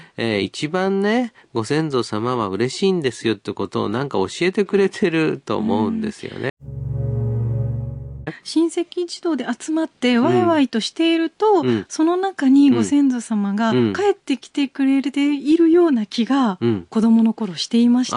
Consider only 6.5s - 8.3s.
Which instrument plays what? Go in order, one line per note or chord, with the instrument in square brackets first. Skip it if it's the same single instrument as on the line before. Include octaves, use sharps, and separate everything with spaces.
[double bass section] C#2 A#2 C#3